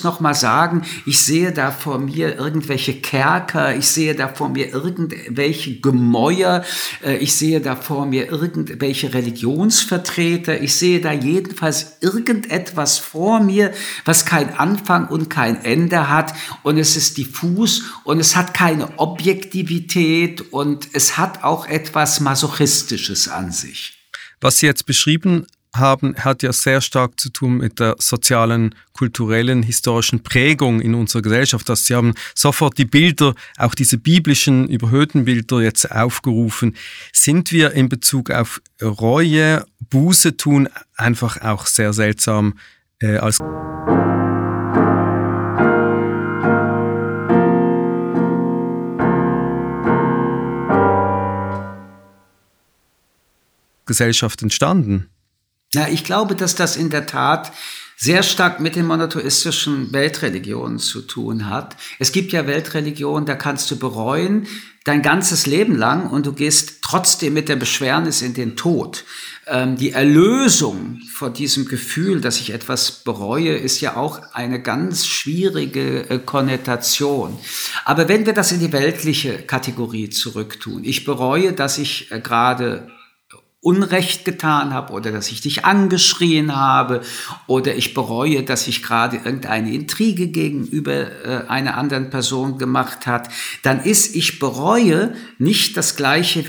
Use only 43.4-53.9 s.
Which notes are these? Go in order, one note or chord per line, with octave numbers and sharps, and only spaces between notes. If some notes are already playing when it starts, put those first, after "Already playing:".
Already playing: F1 D#2 D#3
G#1 G#2 F3 C4
G#1 G#2 F3 C4
G#2 D#3 A#3 F4
G#2 D#3 A#3 F4
C3 F3 A#3
C3 F3 A#3
C#2 C3 F3 A#3
C#2 C3 F3 A#3
G2 G3 C#4 G4 A#4